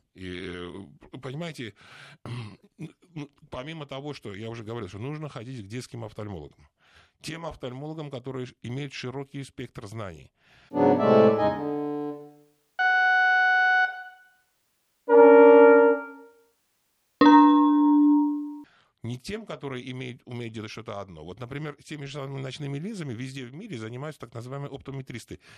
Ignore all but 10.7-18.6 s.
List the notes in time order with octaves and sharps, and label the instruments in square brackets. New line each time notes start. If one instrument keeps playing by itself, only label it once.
[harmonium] G#2 C#3 F#3 B3 D4
A2 C3 G#3 A3 D5 E5
E2 C#3 G#3 D#4 D#5 G#5
D3
[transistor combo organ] F#5
[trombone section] C#4 D4 A#4
[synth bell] D4 A#5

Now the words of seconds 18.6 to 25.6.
не тем, которые имеют, умеют делать что-то одно. Вот, например, теми же самыми ночными линзами везде в мире занимаются так называемые оптометристы.